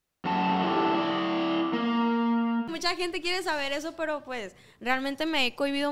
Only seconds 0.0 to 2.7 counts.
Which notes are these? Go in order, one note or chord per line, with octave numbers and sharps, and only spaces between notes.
F#2 A3 F#4 A5
D4 E4 G4 A4
E4 D5
A#3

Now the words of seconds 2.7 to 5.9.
mucha gente quiere saber eso, pero pues realmente me he cohibido